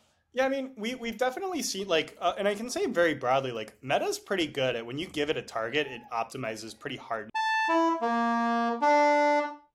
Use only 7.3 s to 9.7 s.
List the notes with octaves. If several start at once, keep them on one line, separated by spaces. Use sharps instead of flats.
A5
E4
A#3
D4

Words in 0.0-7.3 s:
Yeah, I mean, we we've definitely seen like, uh, and I can say very broadly, like Meta's pretty good at when you give it a target, it optimizes pretty hard